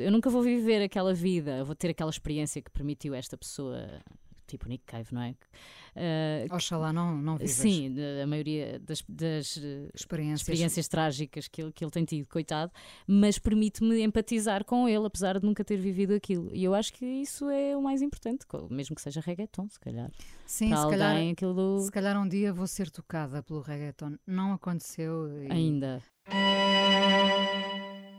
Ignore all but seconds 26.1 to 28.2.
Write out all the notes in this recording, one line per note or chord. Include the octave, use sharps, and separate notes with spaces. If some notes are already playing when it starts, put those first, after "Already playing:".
G3 B5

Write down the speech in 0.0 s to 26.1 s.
Eu nunca vou viver aquela vida, vou ter aquela experiência que permitiu esta pessoa tipo Nick Cave, não é? Uh, Oxalá não, não vivas. Sim, a maioria das, das eh, experiências. experiências trágicas que ele, que ele tem tido, coitado, mas permite-me empatizar com ele, apesar de nunca ter vivido aquilo. E eu acho que isso é o mais importante, mesmo que seja reggaeton, se calhar. Sim, se calhar, aquilo... se calhar um dia vou ser tocada pelo reggaeton. Não aconteceu. E... Ainda.